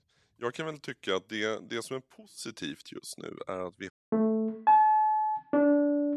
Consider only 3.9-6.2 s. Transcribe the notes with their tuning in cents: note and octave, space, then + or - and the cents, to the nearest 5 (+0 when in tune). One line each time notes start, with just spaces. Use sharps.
A3 +0
A5 -40
D4 -20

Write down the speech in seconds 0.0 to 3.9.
jag kan väl tycka att det, det som är positivt just nu är att vi